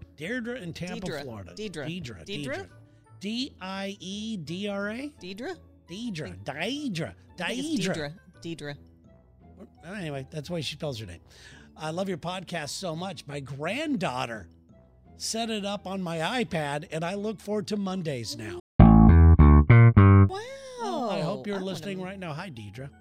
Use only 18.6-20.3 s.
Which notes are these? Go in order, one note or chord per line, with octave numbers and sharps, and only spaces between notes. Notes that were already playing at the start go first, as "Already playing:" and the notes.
A1
E2
D2
A#2
G2